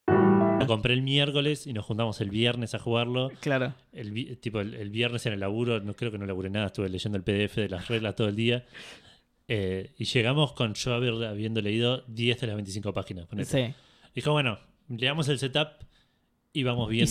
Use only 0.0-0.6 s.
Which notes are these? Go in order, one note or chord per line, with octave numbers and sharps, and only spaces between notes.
A2 E3 G3 F#4
E5